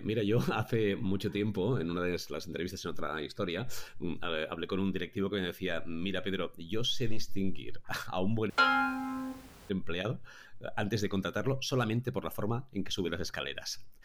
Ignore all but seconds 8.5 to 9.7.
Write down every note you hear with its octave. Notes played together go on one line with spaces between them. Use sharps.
C4 G#5 F6